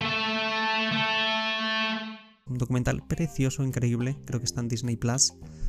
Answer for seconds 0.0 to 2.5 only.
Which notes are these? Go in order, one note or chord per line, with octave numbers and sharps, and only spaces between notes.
A3 E5
A3 A4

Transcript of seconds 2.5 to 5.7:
un documental precioso, increíble, creo que está en Disney Plus,